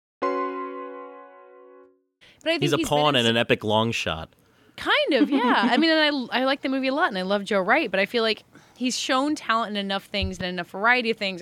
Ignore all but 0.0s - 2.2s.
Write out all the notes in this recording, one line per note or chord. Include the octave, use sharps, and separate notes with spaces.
C#4 F#4 B4 C#5 C6